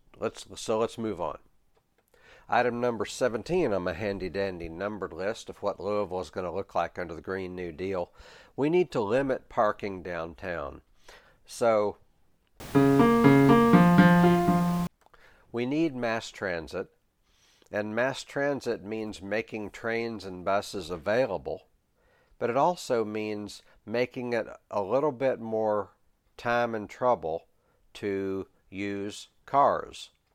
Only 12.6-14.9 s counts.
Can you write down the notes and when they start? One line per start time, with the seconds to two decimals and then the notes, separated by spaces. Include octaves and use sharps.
12.75 C#3
12.99 A#3
13.24 C#3
13.49 A#3
13.73 F3
13.98 F3
14.23 F4
14.48 F3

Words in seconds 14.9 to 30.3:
we need mass transit, and mass transit means making trains and buses available, but it also means making it a little bit more time and trouble to use cars.